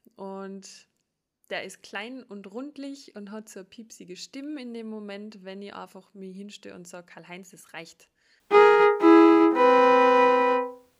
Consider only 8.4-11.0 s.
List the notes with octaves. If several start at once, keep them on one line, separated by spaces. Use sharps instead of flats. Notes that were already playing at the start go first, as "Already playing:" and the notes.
G#4 A#4
E4 G#4
C4 B4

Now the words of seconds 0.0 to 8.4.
Und der ist klein und rundlich und hat so eine piepsige Stimme in dem Moment, wenn ich einfach mich hinstehe und sage, Karl-Heinz, das reicht.